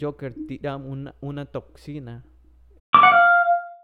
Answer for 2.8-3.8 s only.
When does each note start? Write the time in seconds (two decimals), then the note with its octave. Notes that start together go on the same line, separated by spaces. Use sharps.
2.94 D6
3.03 F#5
3.12 F5